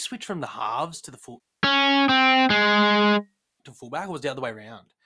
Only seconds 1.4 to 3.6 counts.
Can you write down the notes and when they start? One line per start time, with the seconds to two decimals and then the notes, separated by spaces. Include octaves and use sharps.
1.64 C#4
2.09 C4
2.50 G#3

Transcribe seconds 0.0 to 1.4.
switch from the halves to the full,